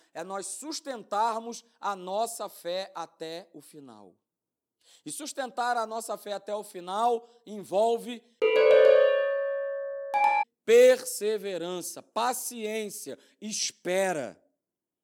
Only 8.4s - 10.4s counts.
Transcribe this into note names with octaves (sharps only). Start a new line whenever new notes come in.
A4 B4
C5 D5
C#5 D#5
C#5 D#5
G#5
A5